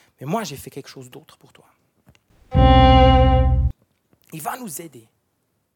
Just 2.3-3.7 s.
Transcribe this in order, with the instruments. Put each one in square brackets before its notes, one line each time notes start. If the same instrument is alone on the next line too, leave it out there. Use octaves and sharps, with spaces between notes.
[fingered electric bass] D#1 B1 C#4 [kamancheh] C4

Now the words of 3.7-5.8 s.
Il va nous aider.